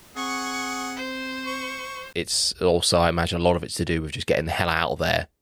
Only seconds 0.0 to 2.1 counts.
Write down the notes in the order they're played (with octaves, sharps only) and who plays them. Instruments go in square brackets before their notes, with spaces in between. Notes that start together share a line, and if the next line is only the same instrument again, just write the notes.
[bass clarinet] C4 [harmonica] G#4 F#5 [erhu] C#6
[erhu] C5
[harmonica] C#6